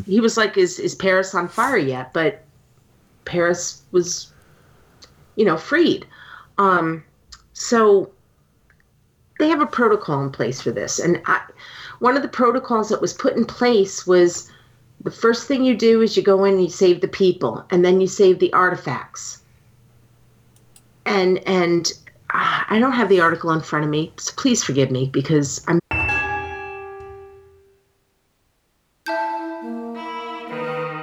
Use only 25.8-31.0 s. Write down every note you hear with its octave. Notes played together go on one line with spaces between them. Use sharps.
E7
G4 G#5
E4 E5 A5 G6
A#3
E4
D#3 B4